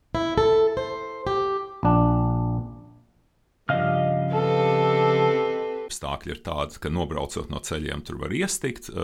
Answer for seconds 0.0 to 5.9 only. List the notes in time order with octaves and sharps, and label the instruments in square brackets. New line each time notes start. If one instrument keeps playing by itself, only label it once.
[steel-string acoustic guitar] E4
A4
C5
G4
[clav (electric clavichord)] A#1 D4
[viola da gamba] G2 [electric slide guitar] C#3 F3 [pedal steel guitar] D#5 F5 F6
[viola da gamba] C4 G4 B4 [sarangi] A4